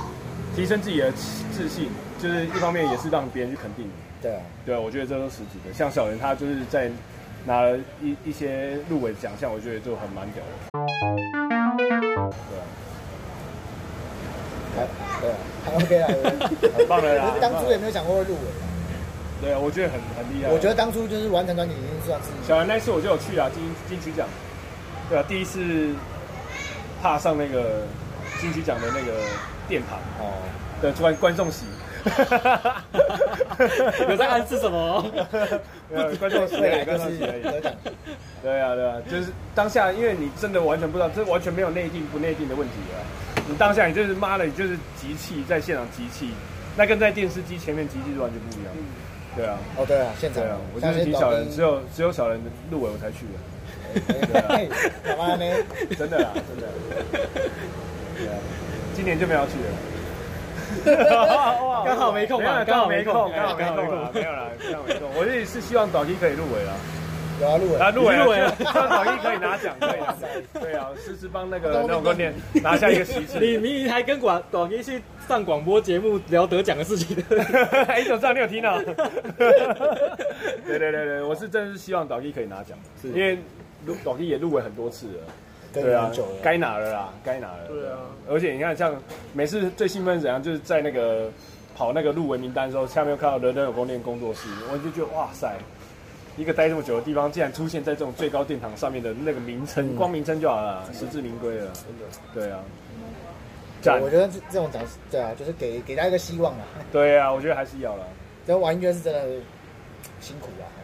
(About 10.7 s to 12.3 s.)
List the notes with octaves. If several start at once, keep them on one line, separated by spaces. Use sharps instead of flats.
D3
G#5
G#2
A5
D4
A#3
B3
B4
A#3
A4
G2